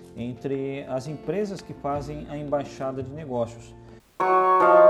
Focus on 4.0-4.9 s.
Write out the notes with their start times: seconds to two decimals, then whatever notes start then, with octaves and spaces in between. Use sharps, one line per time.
4.20 F#3 C#6
4.60 F3 D#5 F5